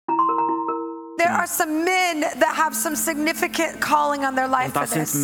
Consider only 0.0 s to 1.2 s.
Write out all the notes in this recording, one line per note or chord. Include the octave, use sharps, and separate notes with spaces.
E4 A#5
C6
A#4
A#5
E4
A#4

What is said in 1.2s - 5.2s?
there are some men that have some significant calling on their life Und da sind.